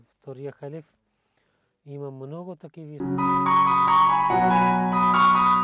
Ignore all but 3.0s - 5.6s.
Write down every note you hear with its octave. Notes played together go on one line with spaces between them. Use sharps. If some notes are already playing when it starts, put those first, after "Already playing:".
Already playing: C#3 F#3
B5 D#6
A#5 C#6
B5 D#6
A#5 C#6
G#5 B5
B2 F#3 F#5 A#5
G#5 B5
B5 D#6
C#6 F6
B5 D#6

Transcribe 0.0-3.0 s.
втория халиф има много такива